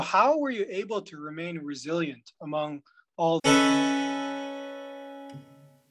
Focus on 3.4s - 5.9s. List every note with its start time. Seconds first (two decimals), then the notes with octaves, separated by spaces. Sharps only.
3.44 C#4 A4 B4 D#5 E5 A5